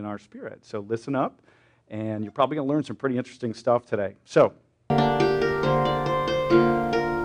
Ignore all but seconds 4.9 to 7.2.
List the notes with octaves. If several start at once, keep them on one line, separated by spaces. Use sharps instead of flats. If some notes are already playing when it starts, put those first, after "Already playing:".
Already playing: D3 A#3 G4
D4
G4
A#4
D3 A#3 C5
D5
C5
C5
D3 A#3 F4
A#4